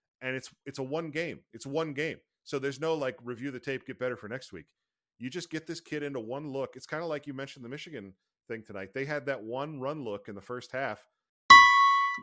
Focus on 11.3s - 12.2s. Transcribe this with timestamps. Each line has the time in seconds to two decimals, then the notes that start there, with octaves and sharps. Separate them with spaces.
11.50 B5 C#6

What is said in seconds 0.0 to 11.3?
And it's it's a one game. It's one game. So there's no like review the tape, get better for next week. You just get this kid into one look. It's kind of like you mentioned the Michigan thing tonight. They had that one run look in the first half